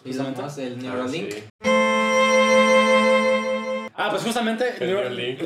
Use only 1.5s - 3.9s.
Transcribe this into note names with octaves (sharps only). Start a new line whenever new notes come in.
A3 C5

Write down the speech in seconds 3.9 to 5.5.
Ah, pues justamente, El Neuro- Neuralink.